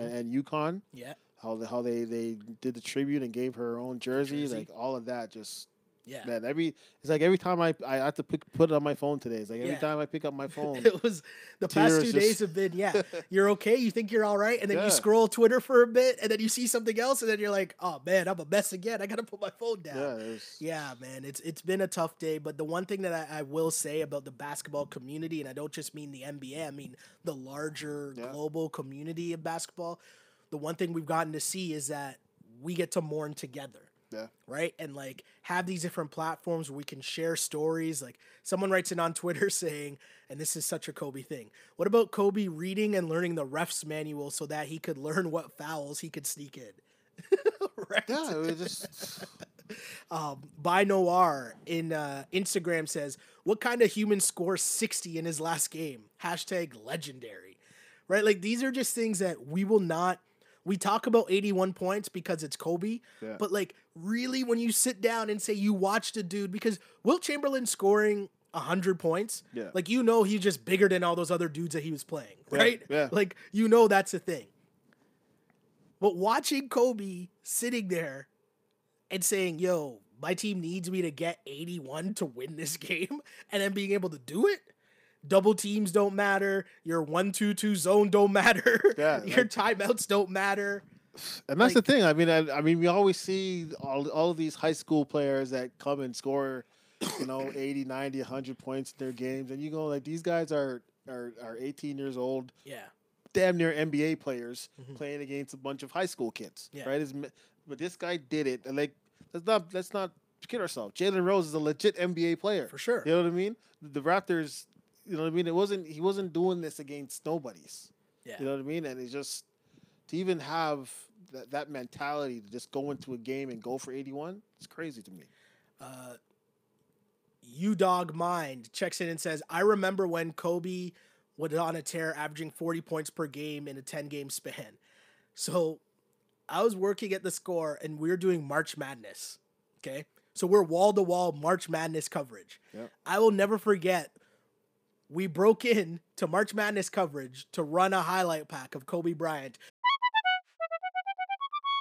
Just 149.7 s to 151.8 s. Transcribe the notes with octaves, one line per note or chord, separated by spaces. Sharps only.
B5
C#6
B5
A5
F#5
E5
E5
F#5
F#5
G5
F#5
G5
C#6
D6
C#6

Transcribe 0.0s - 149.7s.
and, and UConn. yeah. How they, how they they did the tribute and gave her own jersey, Jersey. like all of that, just Yeah. man. Every it's like every time I I have to pick, put it on my phone today. It's like every Yeah. time I pick up my phone, It was the past two just- days have been yeah. You're okay. You think you're all right, and then Yeah. you scroll Twitter for a bit, and then you see something else, and then you're like, oh man, I'm a mess again. I gotta put my phone down. yeah, was, Yeah, man, it's it's been a tough day, but the one thing that I, I will say about the basketball community, and I don't just mean the NBA, I mean the larger global community of basketball. The one thing we've gotten to see is that we get to mourn together yeah. right? And like have these different platforms where we can share stories. Like someone writes in on Twitter saying, and this is such a Kobe thing. What about Kobe reading and learning the refs manual so that he could learn what fouls he could sneak in? right? Yeah, it was just By Noir in uh, Instagram says, "What kind of human scores 60 in his last game?" Hashtag legendary. Right? Like these are just things that we will not. We talk about 81 points because it's Kobe, Yeah. but like really, when you sit down and say you watched a dude, because Wilt Chamberlain scoring 100 points, Yeah. like you know he's just bigger than all those other dudes that he was playing, Yeah, right? yeah. Like you know that's a thing. But watching Kobe sitting there and saying, yo, my team needs me to get 81 to win this game, and then being able to do it. Double teams don't matter. Your one two two zone don't matter. Yeah, Your like- timeouts don't matter. And that's Like- the thing. I mean, I, I mean, we always see all all of these high school players that come and score, you know, 80, 90, 100 points in their games, and you go like, these guys are are are 18 years old, Yeah. damn near NBA players mm-hmm. playing against a bunch of high school kids, Yeah. right? It's, but this guy did it, and like let's not let's not kid ourselves. Jalen Rose is a legit NBA player For sure. You know what I mean? The Raptors, you know what I mean. It wasn't he wasn't doing this against nobodies. Yeah. You know what I mean? And it's just to even have that that mentality to just go into a game and go for eighty one. It's crazy to me. Uh, U Dog Mind checks in and says, I remember when Kobe was on a tear averaging 40 points per game in a 10 game span. So I was working at the score and we are doing March Madness. Okay. So we're wall to wall March Madness coverage. Yep. I will never forget. We broke in to March Madness coverage to run a highlight pack of Kobe Bryant